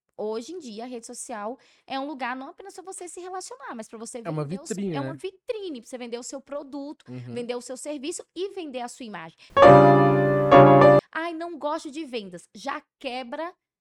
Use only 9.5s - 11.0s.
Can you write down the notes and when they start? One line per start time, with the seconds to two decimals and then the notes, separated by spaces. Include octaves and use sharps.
9.57 C#5
9.62 C#3 G3 D4 F4 D5
10.51 C#3 G3 D4 F4 C#5
10.66 C#5
10.81 D5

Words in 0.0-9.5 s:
hoje em dia a rede social é um lugar não apenas para você se relacionar, mas para você É uma vender o seu- vitrine, é né? uma vitrine para você vender o seu produto, Uhum. vender o seu serviço e vender a sua imagem.